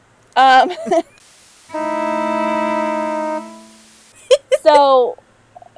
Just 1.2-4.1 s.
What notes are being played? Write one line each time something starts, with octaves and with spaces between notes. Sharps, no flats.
A3 D#4 E4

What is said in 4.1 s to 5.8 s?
so